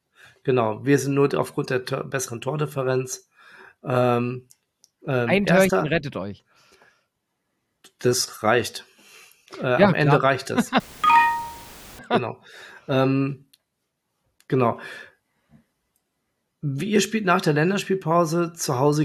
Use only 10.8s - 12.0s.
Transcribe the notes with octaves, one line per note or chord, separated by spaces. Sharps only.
D#6
A#5
A#6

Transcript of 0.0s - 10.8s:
Genau. Wir sind nur aufgrund der besseren Tordifferenz. Ähm, ähm, Ein Törchen rettet euch. Das reicht. Äh, ja, am Ende reicht das.